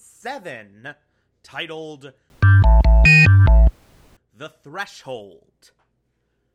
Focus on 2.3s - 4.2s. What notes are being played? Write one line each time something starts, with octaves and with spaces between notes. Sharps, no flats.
G2
A1
A1
D#3
G2
A1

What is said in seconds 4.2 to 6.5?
The Threshold.